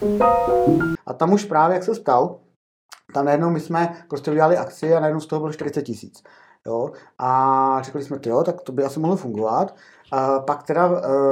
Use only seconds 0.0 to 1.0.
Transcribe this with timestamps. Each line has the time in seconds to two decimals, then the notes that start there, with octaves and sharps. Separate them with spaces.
0.02 G#3
0.20 B4 C5 F5 A#5 D#6
0.47 F#4 B4 F5
0.66 D3 E3 E4
0.79 E3 F6